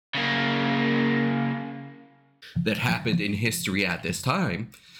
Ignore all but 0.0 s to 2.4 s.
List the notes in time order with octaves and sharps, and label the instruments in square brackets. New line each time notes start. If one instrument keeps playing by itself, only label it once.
[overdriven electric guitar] C#3 A#3